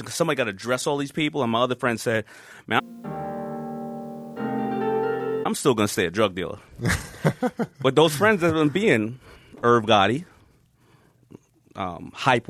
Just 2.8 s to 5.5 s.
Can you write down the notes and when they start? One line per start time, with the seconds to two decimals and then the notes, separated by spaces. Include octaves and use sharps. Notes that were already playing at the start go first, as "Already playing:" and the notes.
Already playing: F3 A#3 F4
3.04 D#2 D3 G3
4.36 F2 C3 F3 A3 D#4 A#4
4.58 G4
4.71 G4
4.81 A4
5.03 A#4
5.20 A4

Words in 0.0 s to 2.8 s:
because somebody got to dress all these people." And my other friend said, "Man,